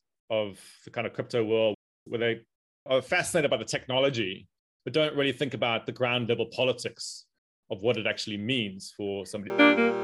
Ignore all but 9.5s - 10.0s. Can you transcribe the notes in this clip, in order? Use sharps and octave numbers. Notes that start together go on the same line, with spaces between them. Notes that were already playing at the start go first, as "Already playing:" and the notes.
Already playing: A#2 G3
A#3 D4
A#3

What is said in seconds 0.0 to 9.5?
of the kind of crypto world, where they are fascinated by the technology, but don't really think about the ground level politics of what it actually means for somebody.